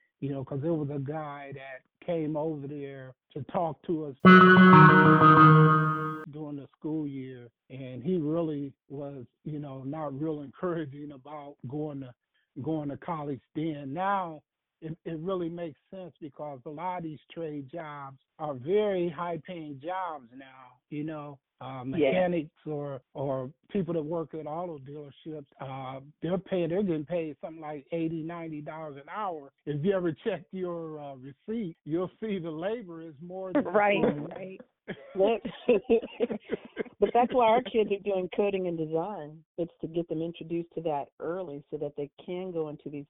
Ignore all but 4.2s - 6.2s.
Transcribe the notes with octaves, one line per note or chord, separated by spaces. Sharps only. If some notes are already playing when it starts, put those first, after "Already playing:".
F#3
F#3
F#3
D#3
D#3
D#3
D#3
D#3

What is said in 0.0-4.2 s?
you know, because there was a guy that came over there to talk to us